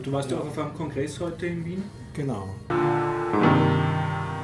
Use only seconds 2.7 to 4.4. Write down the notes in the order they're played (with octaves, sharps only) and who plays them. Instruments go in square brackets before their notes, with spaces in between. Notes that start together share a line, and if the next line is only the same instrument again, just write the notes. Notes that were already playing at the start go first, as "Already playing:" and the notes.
Already playing: [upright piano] D#2 D3 F3 A#3 F4 [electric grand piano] A#2
[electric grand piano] G#2
[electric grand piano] G2 [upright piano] C3 D#3 G3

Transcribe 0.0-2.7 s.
Du warst ja, Ja. auch auf einem Kongress heute in Wien. Genau.